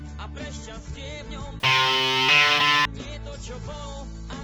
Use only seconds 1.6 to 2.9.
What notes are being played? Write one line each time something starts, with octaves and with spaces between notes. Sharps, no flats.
C3
D3
D3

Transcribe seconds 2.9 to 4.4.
nie to, čo bolo,